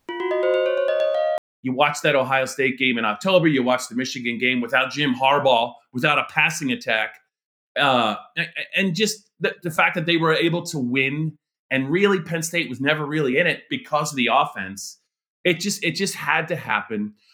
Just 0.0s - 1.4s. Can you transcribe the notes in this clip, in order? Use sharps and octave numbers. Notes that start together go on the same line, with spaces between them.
F4
F#4
D#5
C5
C5
C#5
C#5
D#5
D#5
F5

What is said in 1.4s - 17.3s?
You watch that Ohio State game in October. You watch the Michigan game without Jim Harbaugh, without a passing attack, uh, and just the, the fact that they were able to win and really Penn State was never really in it because of the offense. It just it just had to happen.